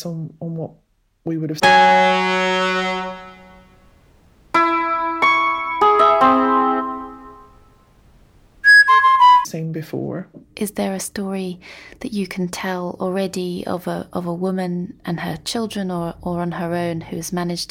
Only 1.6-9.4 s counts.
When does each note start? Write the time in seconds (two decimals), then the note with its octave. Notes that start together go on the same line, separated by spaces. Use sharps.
1.63 F#3 G#5
4.54 E4
5.22 C#6
5.81 G#4
5.99 E5
6.21 C4
8.65 G#6
8.88 C6
9.03 C6
9.19 B5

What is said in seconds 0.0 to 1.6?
on, on what we would have